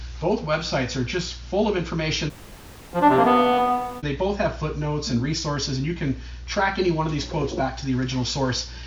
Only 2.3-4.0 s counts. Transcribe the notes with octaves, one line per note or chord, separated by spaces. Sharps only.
F3
D4
C3
A#3
B3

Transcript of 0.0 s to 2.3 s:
Both websites are just full of information.